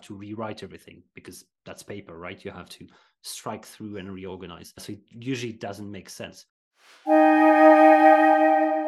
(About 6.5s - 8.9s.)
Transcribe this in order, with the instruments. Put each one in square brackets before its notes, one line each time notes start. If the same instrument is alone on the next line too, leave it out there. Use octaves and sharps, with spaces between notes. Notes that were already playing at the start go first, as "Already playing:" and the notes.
[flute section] D#4 D#5 G5 G#5